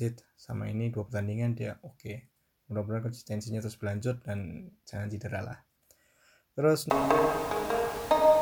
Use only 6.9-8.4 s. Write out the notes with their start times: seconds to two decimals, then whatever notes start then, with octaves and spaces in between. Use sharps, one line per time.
6.91 C#3
7.10 D#3
7.51 G#3
7.70 A#3
8.11 D#4